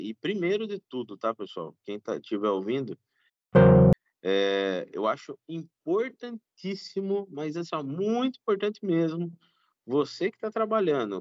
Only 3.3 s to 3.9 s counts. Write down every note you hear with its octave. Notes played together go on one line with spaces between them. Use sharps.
E2 C#3 F#3 A#4 C5